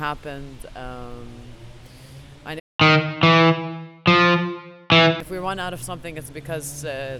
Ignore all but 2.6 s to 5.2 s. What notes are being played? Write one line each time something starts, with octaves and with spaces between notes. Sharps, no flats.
D#3
E3
F3
E3